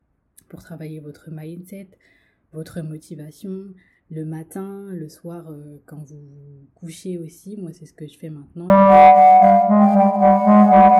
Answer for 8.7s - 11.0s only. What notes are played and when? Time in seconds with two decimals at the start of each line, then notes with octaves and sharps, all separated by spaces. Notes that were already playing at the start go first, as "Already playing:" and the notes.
Already playing: G3
8.89 F#5
9.14 F#5
9.40 G3 F5
9.67 G#3
9.80 G5
9.91 G3
9.98 G5
10.14 G5
10.18 G3 F#5
10.44 G#3
10.70 G3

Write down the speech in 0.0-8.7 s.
pour travailler votre mindset, votre motivation, le matin, le soir, euh, quand vous couchez aussi. Moi, c'est ce que je fais maintenant.